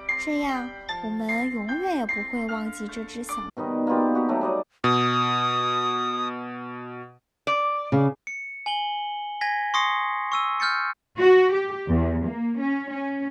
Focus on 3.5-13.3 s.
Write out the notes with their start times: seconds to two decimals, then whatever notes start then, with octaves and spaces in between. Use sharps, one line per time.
3.57 B2 D#3 G3 D#5
3.87 A#3 B3 F4 G4
4.15 F#4 G4 A#4
4.28 F#3 A3 D#4
4.41 G3 D5 D#5
4.84 B2 D#6
7.47 D5
7.92 C#3
8.27 C#7
8.66 G#5 F#7 G7
9.41 G#5 G#6 A#6 B6
9.74 C6 C#6 D#6 A#6 C7 C#7
10.32 C#6 E6 D#7
10.60 F6 G6 A6 C#7
11.18 F#4
11.53 G4
11.87 E2
12.24 A#3
12.59 C#4
12.91 C#4